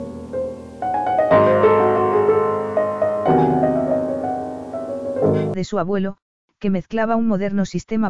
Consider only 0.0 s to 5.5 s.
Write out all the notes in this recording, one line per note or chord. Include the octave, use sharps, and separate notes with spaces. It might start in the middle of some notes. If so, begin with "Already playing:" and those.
Already playing: E1 D#2 C#5
C5
F#5
G#5
F#5
D#5
G#1 G#2 F#3 D#5
C5
A4
F#4
F#4
G#4
A4
D#5
D#5
E2 C3 D#3 F#3 F#5
G#5
F#5
D#5
E5
C#5
D#5
C#5
F#5
E5
C#5
C#5
C5
G#1 G#2 D#3 F#3 A4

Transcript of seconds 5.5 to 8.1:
de su abuelo, que mezclaba un moderno sistema